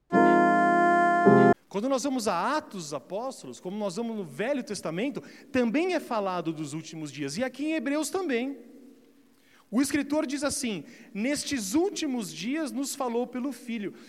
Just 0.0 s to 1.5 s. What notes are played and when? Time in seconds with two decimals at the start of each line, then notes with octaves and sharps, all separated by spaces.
0.12 F3 G#3 C4 D#4 F4 A#4
1.25 C3 F3 G#3 C4 G4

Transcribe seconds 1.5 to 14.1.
Quando nós vamos a Atos dos Apóstolos, como nós vamos no Velho Testamento, também é falado dos últimos dias. E aqui em Hebreus também. O escritor diz assim: Nestes últimos dias nos falou pelo Filho.